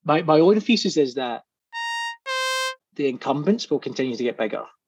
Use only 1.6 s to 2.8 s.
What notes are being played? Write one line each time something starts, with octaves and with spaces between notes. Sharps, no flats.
A#5
C5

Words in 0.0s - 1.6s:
My, my own thesis is that